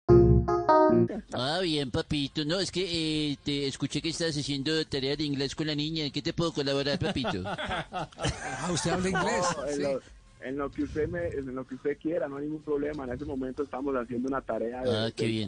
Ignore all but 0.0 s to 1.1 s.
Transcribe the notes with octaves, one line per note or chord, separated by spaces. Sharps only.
C2 A#2 F3 F4 G#4
F4 G#4
D#4 F#4
A#2 F3